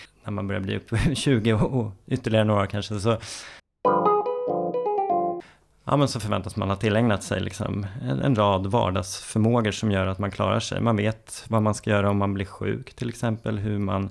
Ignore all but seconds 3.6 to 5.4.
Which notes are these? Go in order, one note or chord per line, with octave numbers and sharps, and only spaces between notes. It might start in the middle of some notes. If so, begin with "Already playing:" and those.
G2 D3 F3 B4
G#4
B4
G2 D3 F3
B4
G#4
G4
G2 D3 F3 F4